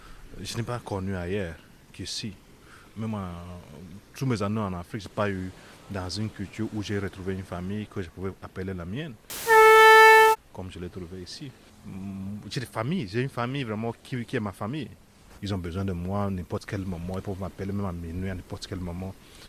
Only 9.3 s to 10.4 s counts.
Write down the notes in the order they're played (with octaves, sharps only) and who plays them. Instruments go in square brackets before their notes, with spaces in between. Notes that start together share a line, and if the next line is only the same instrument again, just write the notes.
[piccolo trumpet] A4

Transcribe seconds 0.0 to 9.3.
je n'ai pas connue ailleurs qu'ici. Même tous mes années en Afrique, je n'ai pas eu dans une culture où j'ai retrouvé une famille que je pouvais appeler la mienne,